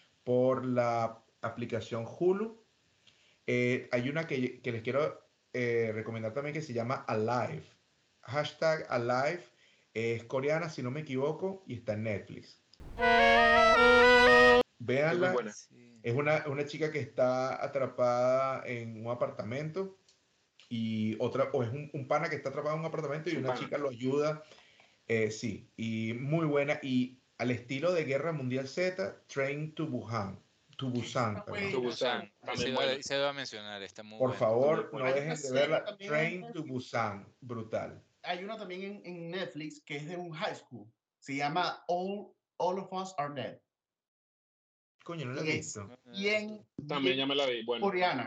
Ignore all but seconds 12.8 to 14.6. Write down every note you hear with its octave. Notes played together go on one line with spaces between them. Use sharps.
A#3 B4
C#5
D#5
E5
B3 A#4
B4
D#5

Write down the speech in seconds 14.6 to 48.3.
Véanla. buena. Sí. Es una, una chica que está atrapada en un apartamento y otra, o es un, un pana que está atrapado en un apartamento y Un una pana. chica lo ayuda. Eh, sí, y muy buena. Y al estilo de Guerra Mundial Z, Train to Busan. To Busan, fue- To Busan, Se también iba, buena. se a mencionar, está muy Por bueno. favor, muy no dejen de verla. también Train to. Busan. Brutal. Hay una también en, en Netflix que es de un high school. Se llama All, All of Us Are Dead. Coño, no la he visto. Bien, También ya me la vi. Bueno, Coreana.